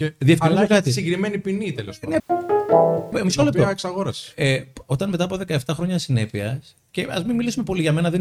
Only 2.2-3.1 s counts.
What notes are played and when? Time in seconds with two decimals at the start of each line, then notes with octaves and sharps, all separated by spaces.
2.29 F4
2.49 G#4
2.69 E3 G3 C4 E4 A4